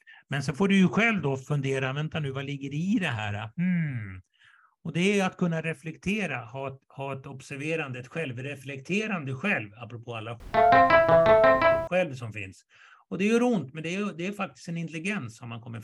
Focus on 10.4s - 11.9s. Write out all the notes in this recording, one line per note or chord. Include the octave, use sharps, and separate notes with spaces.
A3 F5
C4
E4
E3
A3 E5
C4
E4